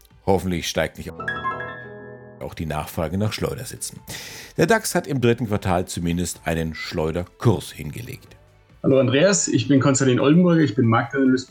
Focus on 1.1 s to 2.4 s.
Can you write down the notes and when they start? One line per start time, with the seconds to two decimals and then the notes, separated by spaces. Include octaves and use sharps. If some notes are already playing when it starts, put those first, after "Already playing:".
Already playing: E2
1.19 B2 A3 E6
1.28 G#6
1.35 E2 E6
1.44 C6
1.51 B2 A3 E6
1.60 G#6
1.68 B2 A6
1.84 G#3
2.00 B2
2.16 G#3